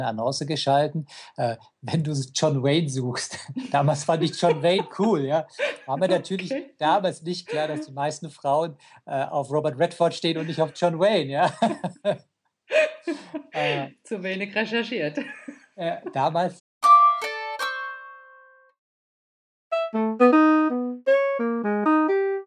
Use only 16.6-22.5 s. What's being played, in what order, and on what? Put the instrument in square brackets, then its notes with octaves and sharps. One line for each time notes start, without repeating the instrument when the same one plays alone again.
[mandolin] E5 F5 D6 D#6
A4 D5
C5 C#6 D6 E6
[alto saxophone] E5
A3
B3
D#4
B3
C#5
A#3
G#3
D#4
G4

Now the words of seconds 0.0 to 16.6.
eine Annonce geschalten, äh, wenn du John Wayne suchst. damals fand ich John Wayne cool, ja. War mir natürlich okay. damals nicht klar, dass die meisten Frauen äh, auf Robert Redford stehen und nicht auf John Wayne, ja. äh, Zu wenig recherchiert. Äh, damals,